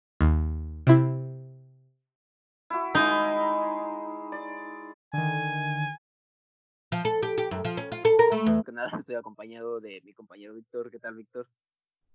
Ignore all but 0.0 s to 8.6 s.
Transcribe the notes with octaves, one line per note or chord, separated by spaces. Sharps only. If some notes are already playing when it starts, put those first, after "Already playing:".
D#2
C3 E4
E4 F#4
G#3 D#4 E4 G#4
D5
D3 D#3 G#5
F3
A4
G4
G4
F#2
F3
C#4
F4
A4
A#4
A3
E2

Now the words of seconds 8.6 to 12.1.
que nada estoy acompañado de mi compañero Víctor, ¿qué tal Víctor?